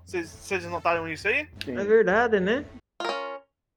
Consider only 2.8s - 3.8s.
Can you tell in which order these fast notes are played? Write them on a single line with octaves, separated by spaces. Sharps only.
F4 A#4 C#4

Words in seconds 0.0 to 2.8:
Vocês- notaram isso aí? Sim. É verdade, né?